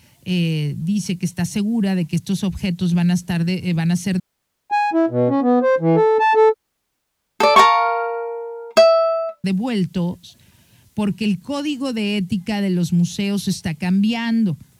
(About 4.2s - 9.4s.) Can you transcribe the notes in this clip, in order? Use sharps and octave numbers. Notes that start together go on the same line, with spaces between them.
G#5
E4
B2
C#4
B3
C5
E3
A4
A5
A4
A4 D5
A#4 F5 A5 C#6
E5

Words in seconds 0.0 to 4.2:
dice que está segura de que estos objetos van a estar eh, van a ser